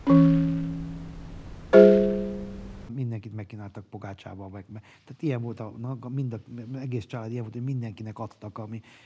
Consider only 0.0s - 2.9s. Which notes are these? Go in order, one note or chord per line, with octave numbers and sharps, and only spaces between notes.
E3 C#4
G3 F4 G#4 C5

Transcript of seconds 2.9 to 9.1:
mindenkit megkínáltak pogácsával. Meg, meg, tehát ilyen volt, a, a, mind a, egész család ilyen volt, hogy mindenkinek adtak, ami,